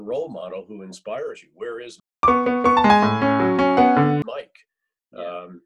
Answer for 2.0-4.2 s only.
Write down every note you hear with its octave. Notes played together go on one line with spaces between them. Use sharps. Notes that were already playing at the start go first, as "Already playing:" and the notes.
D6
B3 C#6
B3
B3 C#6
A5
G#3
G#5
A2
C#4
F#3
C#4
B3 F#5
D3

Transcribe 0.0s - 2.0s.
role model who inspires you? Where is